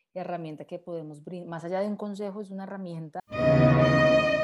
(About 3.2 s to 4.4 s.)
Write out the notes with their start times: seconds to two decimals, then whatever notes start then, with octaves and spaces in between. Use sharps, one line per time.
3.33 D#2 C#3 E3 B3 D#5
3.80 D#5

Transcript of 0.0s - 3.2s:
herramienta que podemos brindar. Más allá de un consejo, es una herramienta.